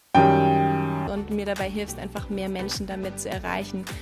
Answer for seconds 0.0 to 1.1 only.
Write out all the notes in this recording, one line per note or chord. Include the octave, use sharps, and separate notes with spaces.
F#2 D#3 G3 G5